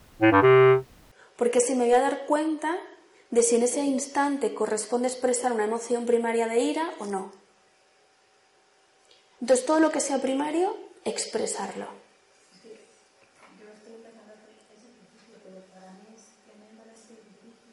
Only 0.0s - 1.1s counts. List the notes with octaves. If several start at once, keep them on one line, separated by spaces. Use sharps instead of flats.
A2
G2
C3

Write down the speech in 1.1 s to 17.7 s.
Porque si me voy a dar cuenta de si en ese instante corresponde expresar una emoción primaria de ira o no. Entonces, todo lo que sea primario, expresarlo. Es que yo estoy empezando a hacer ese ejercicio, pero para mí es tremendamente difícil.